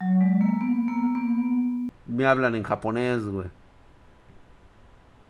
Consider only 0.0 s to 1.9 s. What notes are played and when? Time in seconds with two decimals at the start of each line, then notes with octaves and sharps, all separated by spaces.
0.01 F#3
0.21 G#3
0.41 A#3
0.61 B3
0.88 A#3
1.15 B3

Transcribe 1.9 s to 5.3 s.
me hablan en japonés, güey.